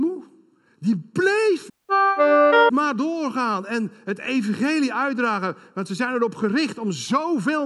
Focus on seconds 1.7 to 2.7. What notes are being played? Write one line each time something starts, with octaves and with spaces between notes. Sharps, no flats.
G4
D4
A#4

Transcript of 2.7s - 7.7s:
maar doorgaan en het evangelie uitdragen. Want ze zijn erop gericht om zoveel